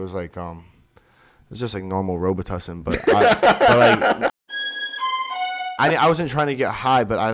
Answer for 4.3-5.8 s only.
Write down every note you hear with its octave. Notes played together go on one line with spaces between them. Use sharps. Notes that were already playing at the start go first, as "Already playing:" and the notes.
G#6
C6
F#5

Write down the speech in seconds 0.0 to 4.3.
was like um. It was just like normal Robitussin, but I, but like